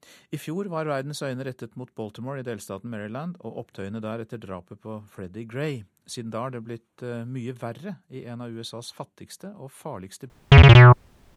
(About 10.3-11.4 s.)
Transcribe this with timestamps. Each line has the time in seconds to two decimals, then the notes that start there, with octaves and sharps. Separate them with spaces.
10.52 C#3
10.58 E2
10.63 C#3
10.69 A#2
10.75 B2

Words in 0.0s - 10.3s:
I fjor var verdens øyne rettet mot Baltimore i delstaten Maryland og opptøyene der etter drapet på Freddie Gray. Siden da har det blitt eh, mye verre i en av USAs fattigste og farligste